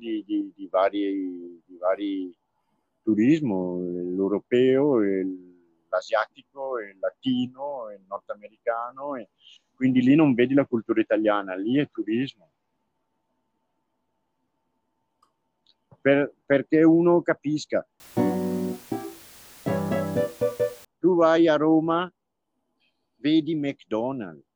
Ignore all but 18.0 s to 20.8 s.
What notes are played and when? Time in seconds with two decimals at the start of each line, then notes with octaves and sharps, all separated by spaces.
18.17 G2 F#3 B3 D4 F#4
18.92 E4 G4
19.66 G2 E3 G3 C#5 E5
19.91 C#5 E5
20.16 B4 D5
20.41 B4 D5
20.60 B4 D5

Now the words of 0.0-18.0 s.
di, di, di, vari, di vari turismo, l'europeo, l'asiatico, il latino, il nordamericano, e quindi lì non vedi la cultura italiana, lì è turismo. Per, perché uno capisca,